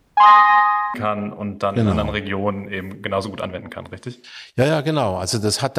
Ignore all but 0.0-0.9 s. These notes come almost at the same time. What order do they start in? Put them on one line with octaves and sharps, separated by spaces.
G#5 C6 D#6 A#6